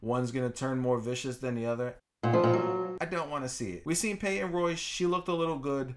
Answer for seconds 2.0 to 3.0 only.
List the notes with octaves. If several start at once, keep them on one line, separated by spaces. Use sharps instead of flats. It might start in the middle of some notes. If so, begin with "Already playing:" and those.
A#2
F3
A#2
F#3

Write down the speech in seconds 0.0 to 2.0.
One's gonna turn more vicious than the other.